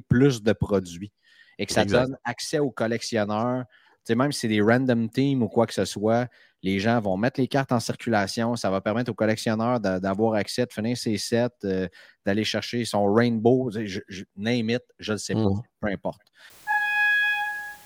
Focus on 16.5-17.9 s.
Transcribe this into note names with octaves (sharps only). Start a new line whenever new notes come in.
G#5